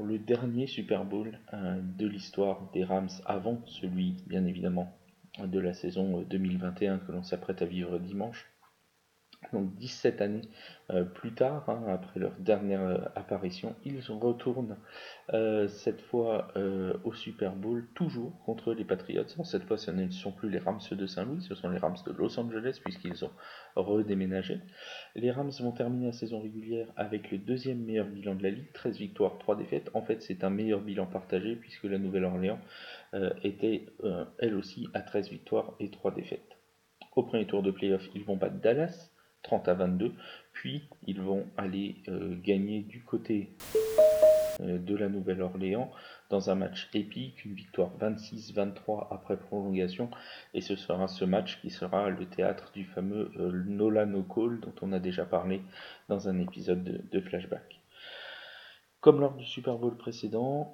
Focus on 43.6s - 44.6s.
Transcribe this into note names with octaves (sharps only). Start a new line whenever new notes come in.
A4
D#5
D#5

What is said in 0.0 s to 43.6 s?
le dernier Super Bowl euh, de l'histoire des Rams avant celui bien évidemment de la saison 2021 euh, que l'on s'apprête à vivre dimanche. Donc 17 années euh, plus tard, hein, après leur dernière euh, apparition, ils retournent euh, cette fois au Super Bowl, toujours contre les Patriots. cette fois, ce ne sont plus les Rams de Saint-Louis, ce sont les Rams de Los Angeles, puisqu'ils ont redéménagé. Les Rams vont terminer la saison régulière avec le deuxième meilleur bilan de la Ligue, 13 victoires, 3 défaites. En fait, c'est un meilleur bilan partagé, puisque la Nouvelle-Orléans était elle aussi à 13 victoires et 3 défaites. Au premier tour de playoff, ils vont battre Dallas. 30 à 22. Puis ils vont aller euh, gagner du côté